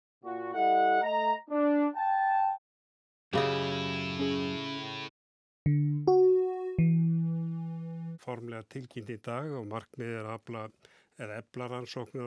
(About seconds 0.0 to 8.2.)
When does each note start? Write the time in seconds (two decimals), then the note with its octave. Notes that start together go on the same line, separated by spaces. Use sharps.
0.23 A#2 F#4
0.53 G3 E4 A4 D#5 F#5
1.02 A3 D#5 A#5
1.50 D4
1.94 G5 A5
3.33 F#2 A2 C#3 E4 G4 D#5
4.19 C#4 G#4
5.66 D3
6.07 F#4
6.79 E3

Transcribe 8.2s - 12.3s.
formlega tilkynnt í dag og markmið er afla eða ebla rannsóknir